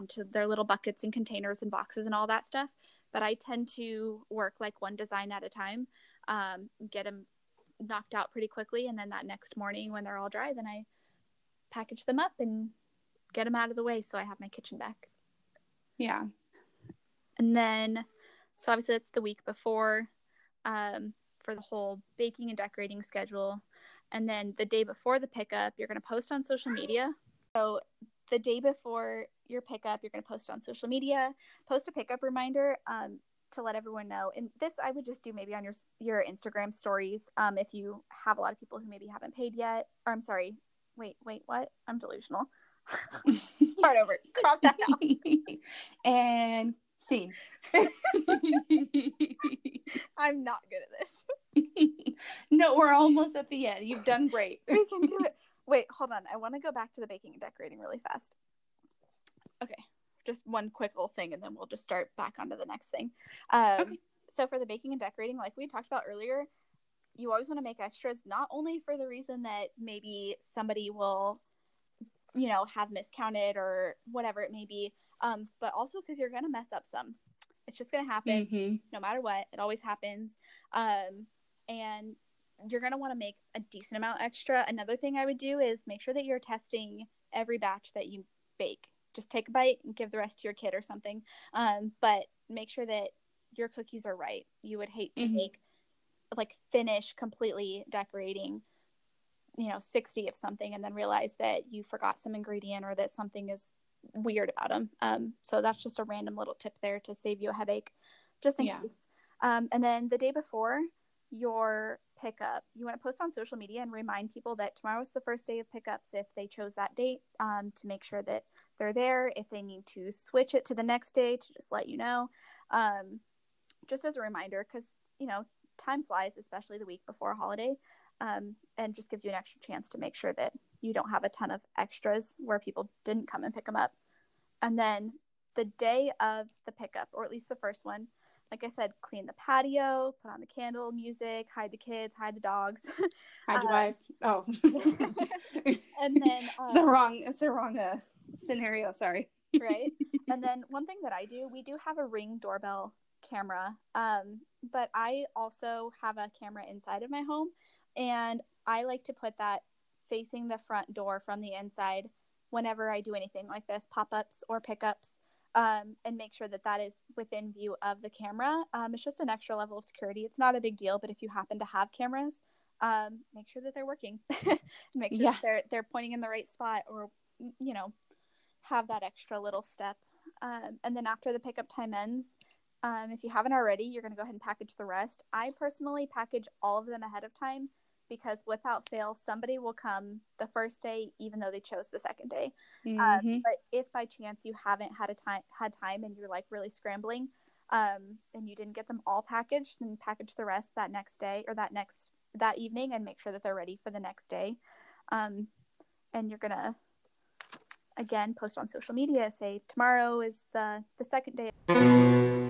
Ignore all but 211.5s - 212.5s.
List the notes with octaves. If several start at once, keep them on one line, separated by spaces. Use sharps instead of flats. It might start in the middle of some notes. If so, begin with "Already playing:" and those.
F3
B3
B2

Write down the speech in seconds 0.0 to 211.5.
into their little buckets and containers and boxes and all that stuff. But I tend to work like one design at a time, um, get them knocked out pretty quickly, and then that next morning when they're all dry, then I package them up and get them out of the way so I have my kitchen back. Yeah. And then, so obviously that's the week before um, for the whole baking and decorating schedule. And then the day before the pickup, you're going to post on social media. So the day before your pickup, you're going to post on social media, post a pickup reminder um, to let everyone know. And this I would just do maybe on your your Instagram stories um, if you have a lot of people who maybe haven't paid yet. Or I'm sorry, wait, wait, what? I'm delusional. Start over. Crop that out. and scene. I'm not good at this. no, we're almost at the end. You've done great. we can do it. Wait, hold on. I want to go back to the baking and decorating really fast. Okay, just one quick little thing, and then we'll just start back onto the next thing. Um, Okay. So for the baking and decorating, like we talked about earlier, you always want to make extras, not only for the reason that maybe somebody will, you know, have miscounted or whatever it may be, um, but also because you're gonna mess up some. It's just gonna happen Mhm. no matter what. It always happens. Um, and you're going to want to make a decent amount extra. Another thing I would do is make sure that you're testing every batch that you bake. Just take a bite and give the rest to your kid or something. Um, but make sure that your cookies are right. You would hate to Mhm. make like finish completely decorating you know 60 of something and then realize that you forgot some ingredient or that something is weird about them um, so that's just a random little tip there to save you a headache just in Yeah. case. Um, and then the day before your pickup you want to post on social media and remind people that tomorrow is the first day of pickups if they chose that date um, to make sure that they're there. If they need to switch it to the next day to just let you know. Um, just as a reminder because you know time flies especially the week before a holiday um, and just gives you an extra chance to make sure that you don't have a ton of extras where people didn't come and pick them up and then the day of the pickup or at least the first one like i said clean the patio put on the candle music hide the kids hide the dogs Hide your Uh, wife. Oh. and then it's the um, wrong. It's the wrong uh, scenario. Sorry. right and then one thing that i do we do have a ring doorbell camera um, but i also have a camera inside of my home and i like to put that facing the front door from the inside whenever I do anything like this, pop ups or pickups, um, and make sure that that is within view of the camera. Um, it's just an extra level of security. It's not a big deal, but if you happen to have cameras, um, make sure that they're working. make sure Yeah. that they're they're pointing in the right spot, or you know, have that extra little step. Um, and then after the pickup time ends, um, if you haven't already, you're going to go ahead and package the rest. I personally package all of them ahead of time because without fail, somebody will come the first day, even though they chose the second day. Mhm. Um, but if by chance you haven't had a time had time and you're like really scrambling, um, and you didn't get them all packaged, then package the rest that next day or that next that evening and make sure that they're ready for the next day. Um, and you're gonna again post on social media say tomorrow is the the second day